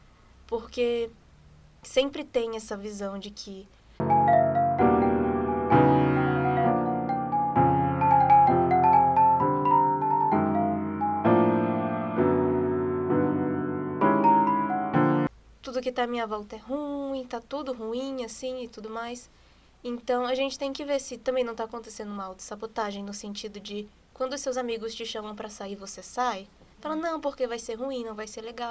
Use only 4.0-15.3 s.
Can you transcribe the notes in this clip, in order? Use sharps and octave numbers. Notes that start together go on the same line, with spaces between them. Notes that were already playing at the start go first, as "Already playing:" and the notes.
Already playing: F#2 C#3 E3 A3
G#5
F5
E5
F5
E2 B2 G3 A#3 D4 F#5
G5
G5
G#5
E2 C#3 F#3 B3 D#4 G#5
G5
F#5
F5
F#5
F5
F3 A#3 D4 F4 F#5
F#5
G5
G#5
F2 C#3 F3 G#5
A5
G#5
G5
G#5
F2 C3 F3 G5
F#5
A5
G#5
A5
D3 G3 C4 B5
B5
A#5
A5
A#5
A5
F#2 D#3 G#3 G5
F5
G#5
A2 F3 A#3 D4 F4 A5
F#2 D3 F#3 B3
G2 D3 F#3 B3 D#4
D#3 G#3 C#4 E4 G4 B5
A#5
B5
F#5
D3 F3 A#3 G5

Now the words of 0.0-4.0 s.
Porque sempre tem essa visão de que